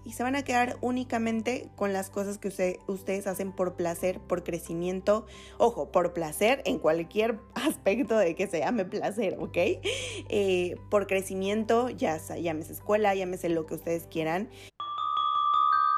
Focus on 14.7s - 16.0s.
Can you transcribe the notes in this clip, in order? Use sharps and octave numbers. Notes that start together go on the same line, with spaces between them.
D6
D#6
D6
D6
D#6
G6